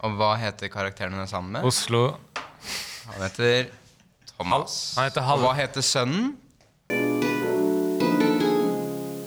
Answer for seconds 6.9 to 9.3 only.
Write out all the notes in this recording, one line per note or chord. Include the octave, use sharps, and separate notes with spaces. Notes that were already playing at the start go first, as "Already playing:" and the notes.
Already playing: B2 G#3 B3 D4 F4 D5
B4
F#3 A3 D4
D3 F3 A#3 D#4 B4
A4
G#4
C#3 F3 G#3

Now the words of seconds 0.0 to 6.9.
Og hva heter karakteren hun er sammen med? Oslo Han heter Thomas. Han heter Og hva heter sønnen?